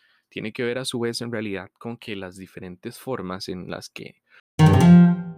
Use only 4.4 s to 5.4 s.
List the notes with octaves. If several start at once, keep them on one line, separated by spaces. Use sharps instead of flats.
D#3
G2
C3
F3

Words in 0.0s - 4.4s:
Tiene que ver a su vez en realidad con que las diferentes formas en las que